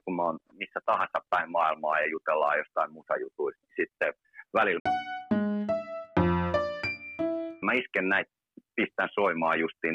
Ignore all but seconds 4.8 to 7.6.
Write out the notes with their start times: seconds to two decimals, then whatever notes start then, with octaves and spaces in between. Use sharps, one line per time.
4.85 F#5
5.31 G#3
5.69 E5
6.17 F2
6.54 D5
6.83 D7
7.19 E4